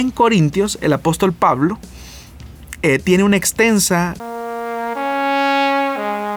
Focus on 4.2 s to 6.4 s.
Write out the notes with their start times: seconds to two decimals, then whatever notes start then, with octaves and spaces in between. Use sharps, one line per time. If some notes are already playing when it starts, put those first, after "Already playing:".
Already playing: A#3
4.95 C#4
5.96 G#3